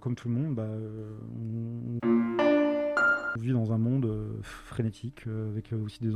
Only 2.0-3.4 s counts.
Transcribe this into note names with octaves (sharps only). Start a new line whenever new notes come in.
A#2
D4
F6